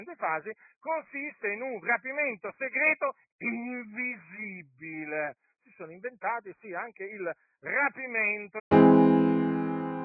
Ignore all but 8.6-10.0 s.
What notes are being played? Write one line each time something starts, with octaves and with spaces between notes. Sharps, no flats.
E3 G#3 C4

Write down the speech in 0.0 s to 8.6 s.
in due fasi, consiste in un rapimento segreto invisibile. Si sono inventati, sì, anche il rapimento